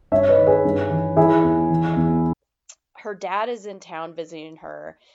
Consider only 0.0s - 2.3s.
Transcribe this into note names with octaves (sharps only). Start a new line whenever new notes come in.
G2 C#5 E5
B4 D#5
D#3
G#4 B4
G2
E3
E3 E4 G#4
E2
E3
E2